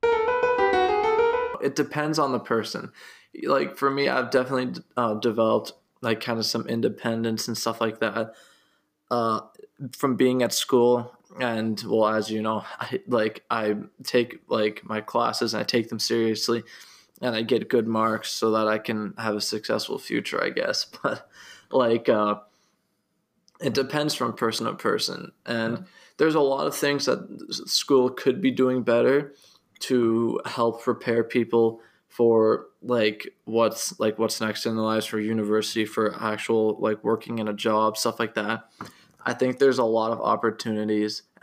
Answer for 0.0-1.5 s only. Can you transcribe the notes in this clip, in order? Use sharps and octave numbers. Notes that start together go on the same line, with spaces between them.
A#4
A4
B4
B4
G4
F#4
G#4
A4
A#4
B4